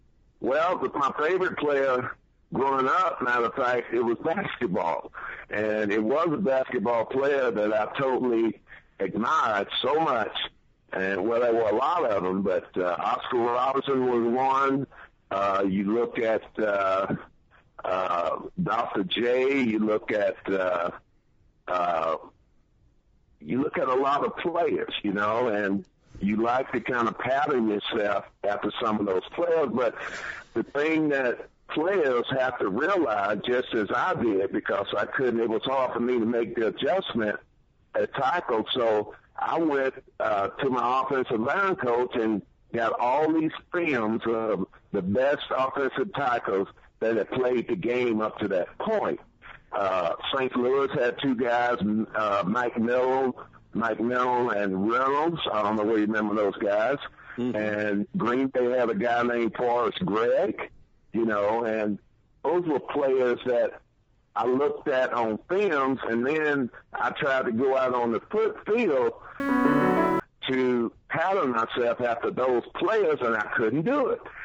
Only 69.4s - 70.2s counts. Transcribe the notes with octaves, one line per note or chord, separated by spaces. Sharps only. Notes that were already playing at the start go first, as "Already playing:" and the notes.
Already playing: C#4
B3
D3
F#3
E4